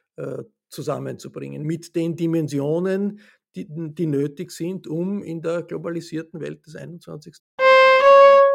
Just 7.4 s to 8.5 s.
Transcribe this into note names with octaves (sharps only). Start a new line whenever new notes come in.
C5
C#5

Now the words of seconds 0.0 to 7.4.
äh, zusammenzubringen mit den Dimensionen, die, die nötig sind, um in der globalisierten Welt des 21.